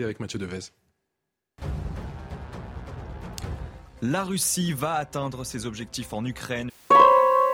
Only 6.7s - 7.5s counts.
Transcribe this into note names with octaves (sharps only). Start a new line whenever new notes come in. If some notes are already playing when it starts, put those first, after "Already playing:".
C5 C#5 B5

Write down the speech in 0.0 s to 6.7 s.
avec Mathieu Devez. La Russie va atteindre ses objectifs en Ukraine.